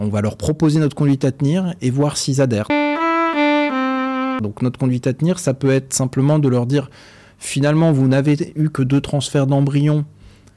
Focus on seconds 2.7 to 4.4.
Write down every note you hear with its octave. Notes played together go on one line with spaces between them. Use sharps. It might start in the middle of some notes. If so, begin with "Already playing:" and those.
Already playing: D4
E4
D4
C4